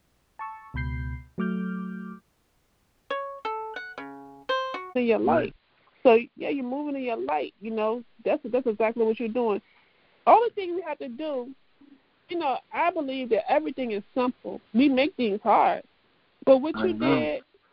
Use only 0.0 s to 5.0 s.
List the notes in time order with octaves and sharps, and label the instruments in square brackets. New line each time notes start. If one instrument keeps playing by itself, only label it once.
[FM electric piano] A5 C#6 E6
C#2 B2 B5 G6 C7
F#3 A3 D6 F6 G6
[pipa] C#5
A4
F#5
C#3
C5
F#4